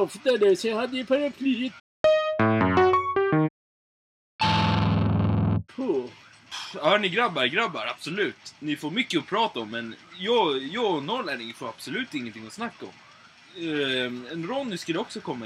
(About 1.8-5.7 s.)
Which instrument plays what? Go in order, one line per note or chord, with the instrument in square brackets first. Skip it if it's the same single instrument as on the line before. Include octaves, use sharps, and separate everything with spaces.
[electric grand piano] D#5
A2
F#2
F#4
C#6
G4
D#3
[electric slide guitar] E2 G#2 A5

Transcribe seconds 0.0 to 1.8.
ofta där så jag hade ju paraplyet